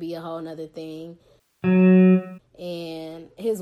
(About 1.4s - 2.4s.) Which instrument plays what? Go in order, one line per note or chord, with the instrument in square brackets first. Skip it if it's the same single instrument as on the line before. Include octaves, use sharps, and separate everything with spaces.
[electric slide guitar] F#3